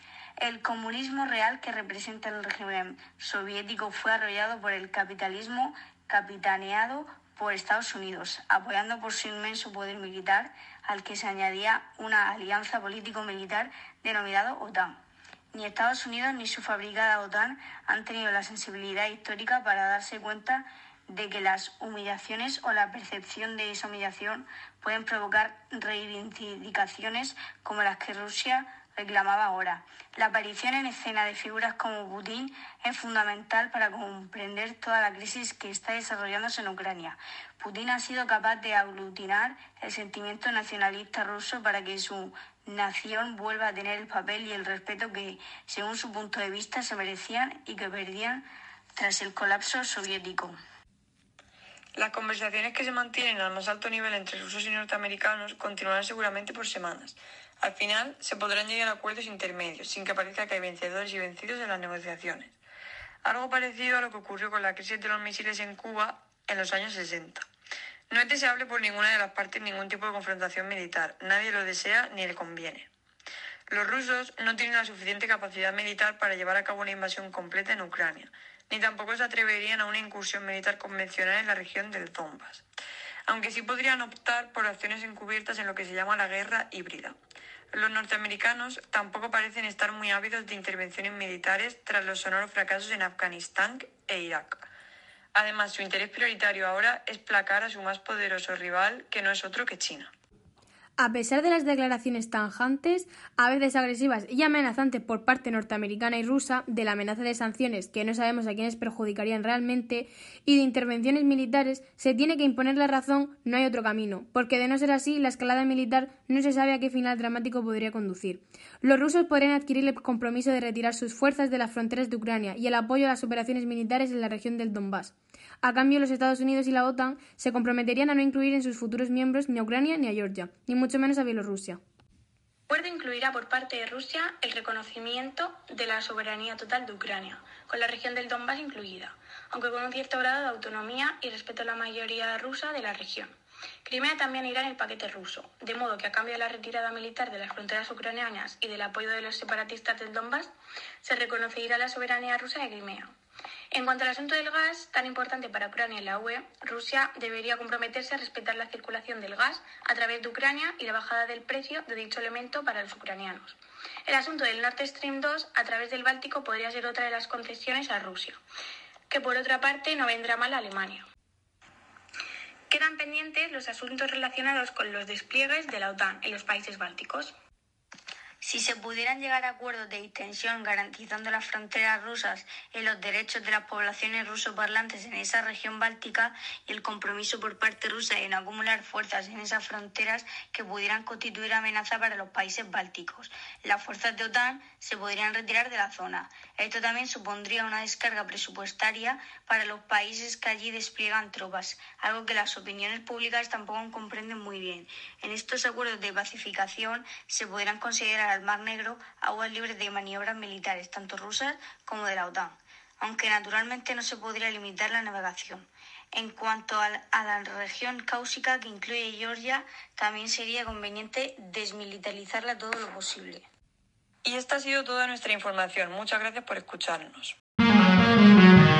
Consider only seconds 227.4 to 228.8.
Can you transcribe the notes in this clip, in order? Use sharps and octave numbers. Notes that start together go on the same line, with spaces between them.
A#3
G#3
F#3
A#3
G#3
F#3
D#3